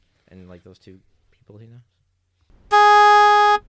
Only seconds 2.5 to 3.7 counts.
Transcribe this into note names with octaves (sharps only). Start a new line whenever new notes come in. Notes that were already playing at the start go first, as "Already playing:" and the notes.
G#4